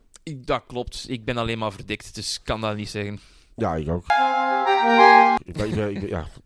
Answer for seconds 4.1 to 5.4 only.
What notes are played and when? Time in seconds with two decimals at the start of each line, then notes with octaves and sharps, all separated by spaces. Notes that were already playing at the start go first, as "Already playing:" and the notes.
Already playing: F5 G#5
4.18 C4
4.35 C4
4.51 G4
4.66 G4 G5 A#5
4.77 G5 A#5
4.82 A#3
4.87 G5 A#5
4.98 G4 G#5 C6
5.15 A#3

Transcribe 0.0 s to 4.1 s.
Ik- Dat klopt. Ik ben alleen maar verdikt, dus ik kan dat niet zeggen. Ja, ik ook.